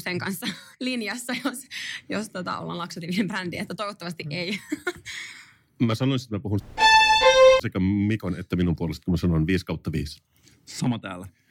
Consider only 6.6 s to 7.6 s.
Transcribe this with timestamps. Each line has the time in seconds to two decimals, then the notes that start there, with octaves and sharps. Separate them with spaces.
6.80 A5
7.23 C5